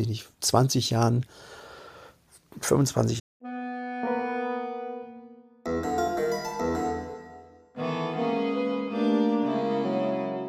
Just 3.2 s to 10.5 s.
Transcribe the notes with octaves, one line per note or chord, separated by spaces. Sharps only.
B3
A#3 A#4 B4
E2
D3
F4
D#3
B5
A5
E2
D3
D#3 E3 B3 A4
G#3 A#3 C#4 G#4
B4
A3 A#3 D4 G4
C#3 G#3 E4
F#3